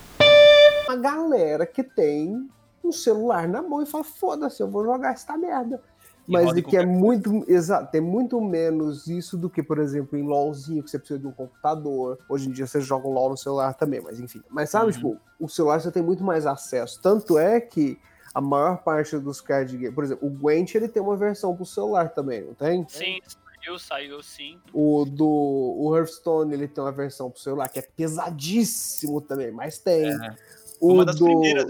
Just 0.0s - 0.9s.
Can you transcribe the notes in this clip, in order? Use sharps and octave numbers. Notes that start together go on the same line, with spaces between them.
D5